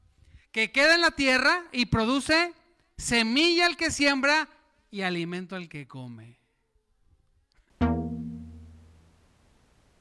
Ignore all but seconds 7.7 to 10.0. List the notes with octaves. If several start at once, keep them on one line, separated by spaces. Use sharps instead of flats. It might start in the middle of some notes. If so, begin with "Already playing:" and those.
E2 A#3